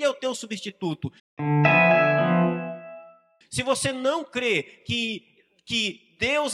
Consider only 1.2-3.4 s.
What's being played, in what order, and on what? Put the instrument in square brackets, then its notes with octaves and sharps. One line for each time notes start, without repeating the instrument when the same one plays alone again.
[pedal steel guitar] D3
F3 B3 E5 G#5
D3 E5 G#5
F3 B3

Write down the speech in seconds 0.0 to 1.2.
é o teu substituto,